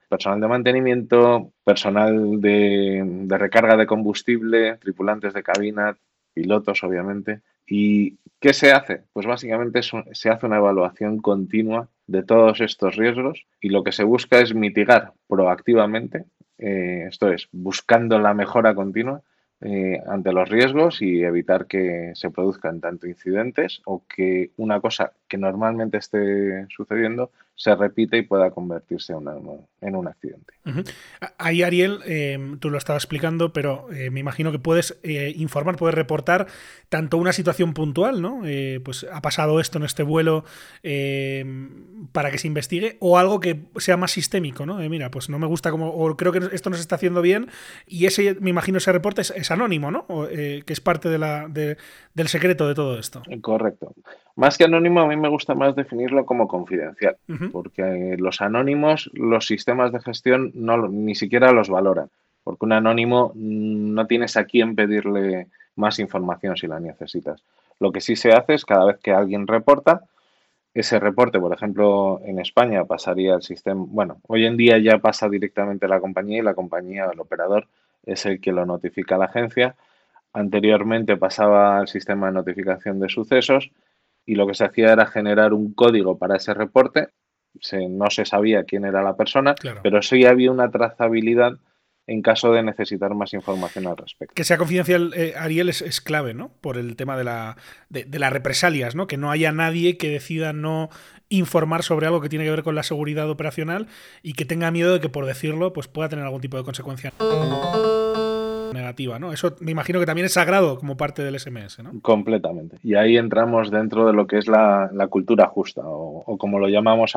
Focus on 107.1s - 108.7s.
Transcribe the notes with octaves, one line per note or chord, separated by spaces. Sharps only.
A3
D#3
C3
C#3
F3
A3
A3
A3